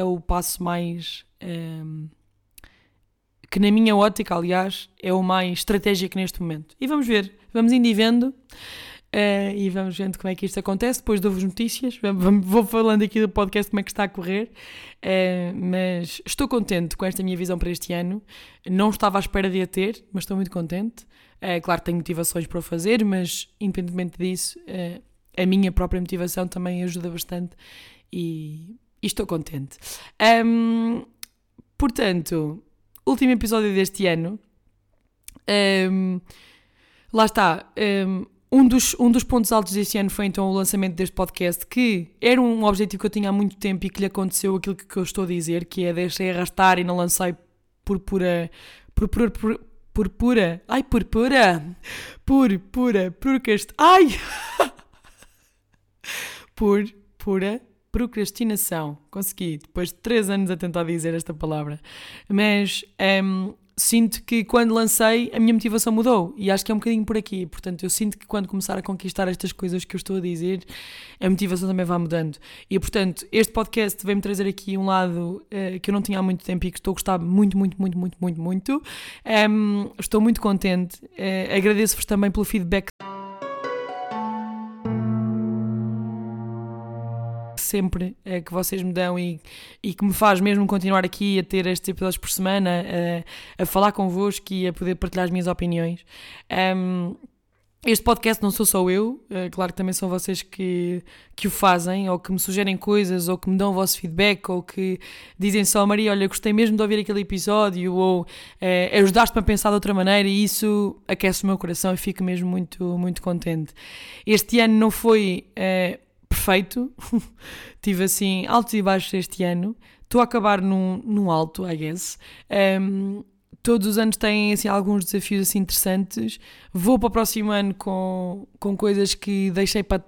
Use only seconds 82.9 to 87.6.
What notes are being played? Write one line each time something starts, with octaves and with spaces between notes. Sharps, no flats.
G3
C#5
B4
F#5
A3
A#2 A3